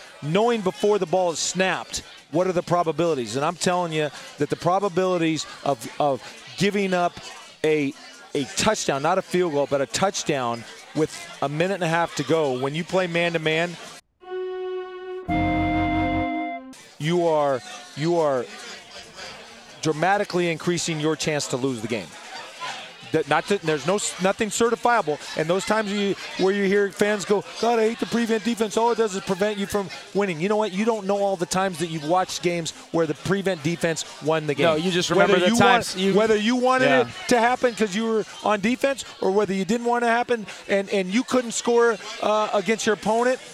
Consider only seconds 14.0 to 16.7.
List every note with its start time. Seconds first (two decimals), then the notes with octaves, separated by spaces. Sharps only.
14.25 F#4
15.28 F#1 F2 C4 D#4 F5